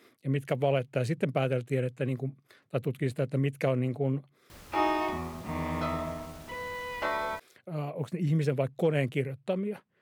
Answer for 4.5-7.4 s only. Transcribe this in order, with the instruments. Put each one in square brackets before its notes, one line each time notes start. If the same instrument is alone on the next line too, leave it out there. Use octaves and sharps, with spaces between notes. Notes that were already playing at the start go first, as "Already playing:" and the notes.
[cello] D#4 F#4 [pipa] E4 G#4
[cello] E2
E2 D#3
[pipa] D#5 E5
[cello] B4
[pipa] F#3 A3 D4